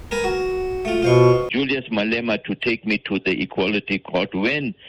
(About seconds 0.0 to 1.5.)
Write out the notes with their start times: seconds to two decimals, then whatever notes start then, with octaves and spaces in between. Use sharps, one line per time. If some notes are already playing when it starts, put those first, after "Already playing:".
0.11 A#4 B4 G#5
0.24 F#4
0.85 A3 F4
1.02 B2 F4 C5 C#6